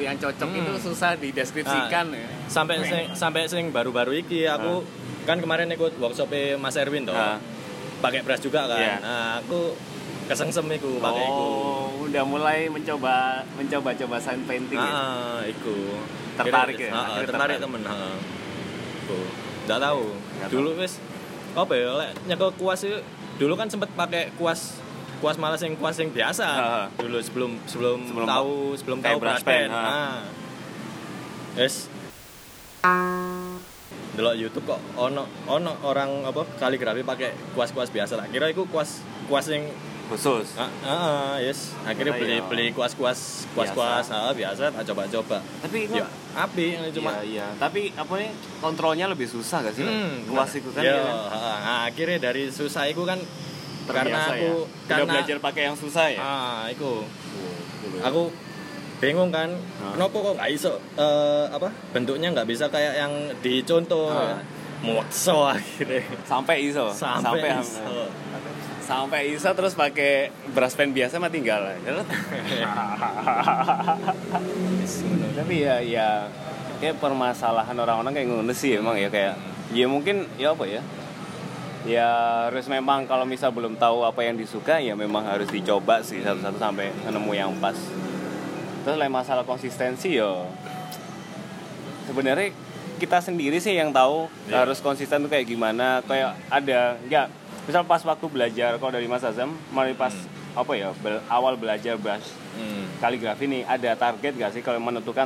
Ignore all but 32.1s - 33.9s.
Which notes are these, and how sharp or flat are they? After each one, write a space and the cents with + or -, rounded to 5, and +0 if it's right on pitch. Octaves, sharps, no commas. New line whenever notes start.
F#3 -40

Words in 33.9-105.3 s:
delok YouTube kok ono ono orang apa kaligrafi pakai kuas-kuas biasa lah. Kira itu kuas kuas yang Khusus. ah, ah, yes. Akhirnya Karena beli ya beli kuas-kuas kuas-kuas ah, biasa tak coba-coba. Tapi itu Ya, api ini cuma Iya, iya. Tapi apa nih kontrolnya lebih susah gak sih? Hmm, Kuas itu kan. Ya kan? ah, nah, akhirnya dari susah itu kan karena Terbiasa aku ya. Udah karena belajar pakai yang susah ya. ah itu Dulu ya. aku bingung kan Ah. kenapa kok nggak iso eh, apa bentuknya nggak bisa kayak yang dicontoh Ah. muakso akhirnya sampai iso. sampai, ham- iso. sampai iso terus pakai brush pen biasa mah tinggal. Tapi ya ya kayak permasalahan orang-orang kayak ngono sih emang ya kayak ya mungkin ya apa ya ya harus memang kalau misal belum tahu apa yang disuka ya memang harus dicoba sih satu-satu sampai nemu yang pas terus lain masalah konsistensi ya sebenarnya kita sendiri sih yang tahu Iya. harus konsisten tuh kayak gimana kayak ada ya misal pas waktu belajar kalau dari Mas Azam mulai pas apa ya bel- awal belajar brush Hmm. kaligrafi nih ada target gak sih kalau menentukan